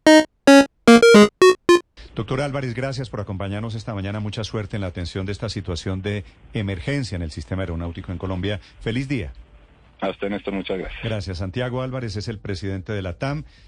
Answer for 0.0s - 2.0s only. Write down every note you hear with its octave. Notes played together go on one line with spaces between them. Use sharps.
D#4 D#5
C#4 C#5
A#3 A#4
A#4
G#3 G#4
F#4
F4